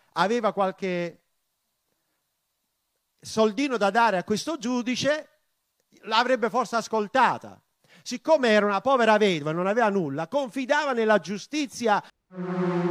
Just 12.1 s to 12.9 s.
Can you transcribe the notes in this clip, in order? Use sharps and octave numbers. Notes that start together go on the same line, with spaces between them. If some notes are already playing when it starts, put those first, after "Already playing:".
F3 F#3